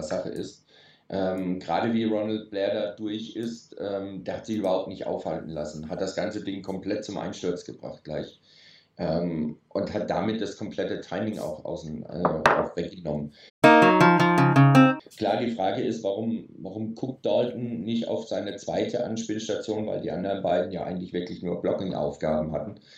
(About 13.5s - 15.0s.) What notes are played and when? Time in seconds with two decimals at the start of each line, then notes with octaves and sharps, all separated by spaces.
13.64 A#3 D#4
13.82 F#3
14.00 F3
14.20 F3
14.38 C#3
14.56 C#3
14.75 C4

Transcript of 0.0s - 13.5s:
was Sache ist. Ähm, Gerade wie Ronald Blair da durch ist, ähm, der hat sich überhaupt nicht aufhalten lassen, hat das ganze Ding komplett zum Einsturz gebracht gleich. Ähm, und hat damit das komplette Timing auch außen äh, auch weggenommen.